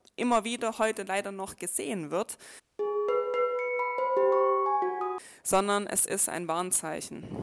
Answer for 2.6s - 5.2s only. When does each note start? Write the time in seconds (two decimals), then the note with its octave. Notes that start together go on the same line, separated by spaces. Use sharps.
2.79 G#4
3.08 B4
3.34 B4
3.59 C#7
3.79 B5
3.98 C5
4.17 G4
4.32 C#6
4.66 G#5
4.82 F#4
5.01 D#6